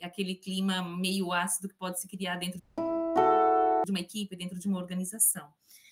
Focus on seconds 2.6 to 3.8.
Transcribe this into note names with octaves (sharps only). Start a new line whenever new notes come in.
E4
F#4 A4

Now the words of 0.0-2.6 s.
aquele clima meio ácido que pode se criar dentro